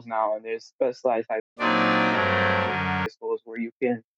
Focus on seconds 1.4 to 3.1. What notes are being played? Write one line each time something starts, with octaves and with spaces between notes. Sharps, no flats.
A#2 F#3 C4 D4 D#4 D5
G2 F#3 A3 C4 A#4
F#2 D3 F#3